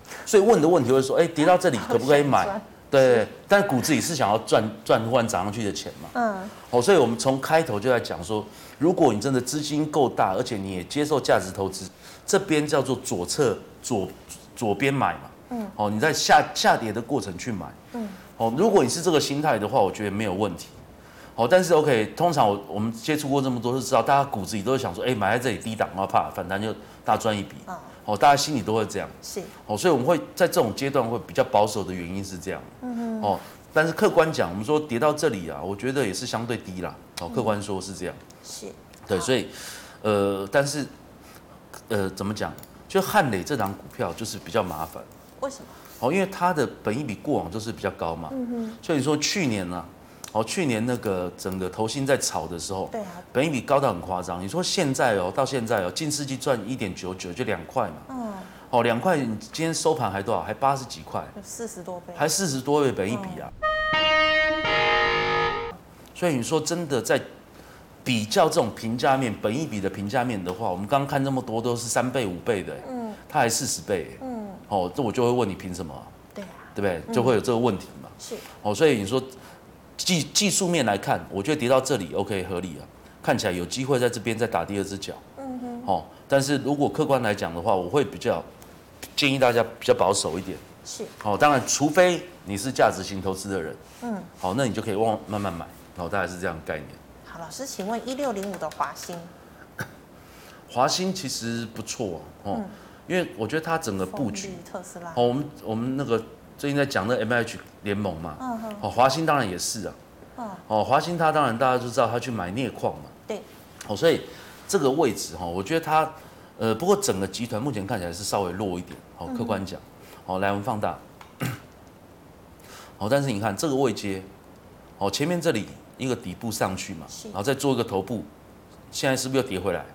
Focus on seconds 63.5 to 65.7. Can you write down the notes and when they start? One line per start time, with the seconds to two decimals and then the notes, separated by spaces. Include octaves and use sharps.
63.62 D#5
63.93 D#4
64.65 G#4 A#4